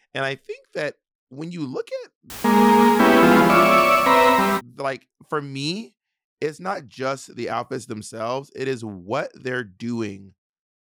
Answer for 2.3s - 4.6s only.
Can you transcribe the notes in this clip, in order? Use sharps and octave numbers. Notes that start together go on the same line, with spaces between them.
G#3 A#3
B3 C#4 E4 G4
F3 G#3 B3 F4
C#5 D5 E5
C4 B4 E5 A#5
G3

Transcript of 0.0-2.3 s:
and I think that when you look at